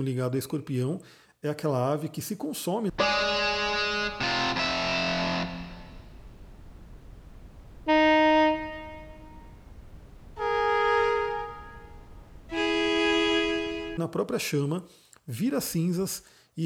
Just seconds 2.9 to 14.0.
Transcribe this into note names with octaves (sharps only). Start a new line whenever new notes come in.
G#3 G#4 D5
C3 F4
F2 E5
D#4
G#4 A#4
E4 G#4